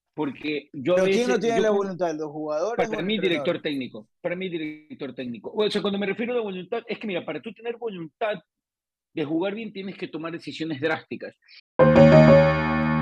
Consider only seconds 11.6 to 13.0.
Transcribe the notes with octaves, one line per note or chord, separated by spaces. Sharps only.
D#2 C5
D#2 C#5
D#2 D#5
C#5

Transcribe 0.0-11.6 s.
Porque yo a Pero ¿quién veces- no tiene yo la voluntad? ¿Los jugadores? Para mí, entrenador? director técnico. Para mí, director técnico. O sea, cuando me refiero a la voluntad, es que mira, para tú tener voluntad de jugar bien, tienes que tomar decisiones drásticas.